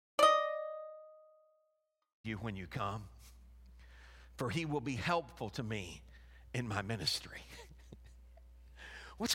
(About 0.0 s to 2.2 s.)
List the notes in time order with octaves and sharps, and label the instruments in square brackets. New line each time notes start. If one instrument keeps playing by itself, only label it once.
[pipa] D5 D#5